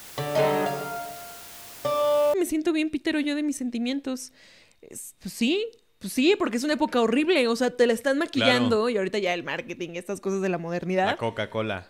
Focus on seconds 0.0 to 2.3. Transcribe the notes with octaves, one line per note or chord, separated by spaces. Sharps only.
D3
D3 F#3 G3 D#4
F5
D4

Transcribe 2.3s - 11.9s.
me siento bien pitero yo de mis sentimientos. Es- pues sí, pues sí, porque es una época horrible. O sea, te la están maquillando Claro. y ahorita ya el marketing, estas cosas de la modernidad. La Coca-Cola.